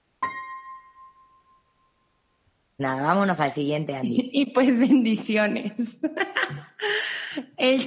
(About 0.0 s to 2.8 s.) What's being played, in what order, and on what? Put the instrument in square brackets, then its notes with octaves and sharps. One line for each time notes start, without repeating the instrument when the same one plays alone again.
[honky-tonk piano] C6 A#6 C7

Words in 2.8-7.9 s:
nada, vámonos al siguiente, Andy. y pues bendiciones. el